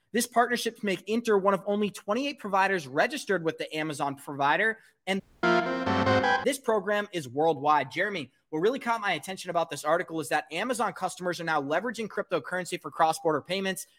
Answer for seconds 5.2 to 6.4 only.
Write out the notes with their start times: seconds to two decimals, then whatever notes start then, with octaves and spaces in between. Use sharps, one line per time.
5.43 F3 A#3 E4 F4
5.66 C4
5.86 G2 F#3 A3 C4
6.06 G#2 C4 F#4 C5
6.23 B4 G5 G#5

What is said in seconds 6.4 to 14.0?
this program is worldwide. Jeremy, what really caught my attention about this article is that Amazon customers are now leveraging cryptocurrency for cross border payments.